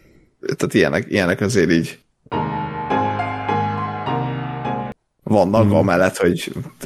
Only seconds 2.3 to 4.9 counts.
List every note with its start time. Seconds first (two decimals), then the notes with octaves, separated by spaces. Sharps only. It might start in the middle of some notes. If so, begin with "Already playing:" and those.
2.32 F1 D#2 D#3 G#3 A#5
2.90 G#1 G#2 F3 G#3 C4 G#5
3.19 F5
3.48 G#1 G#2 D#3 A#3 G#5
3.78 C6
4.06 C2 C3 D#3 A#3 A#5
4.65 C2 A#2 G#3 C4 G#5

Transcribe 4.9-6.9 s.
vannak, mm. amellett, hogy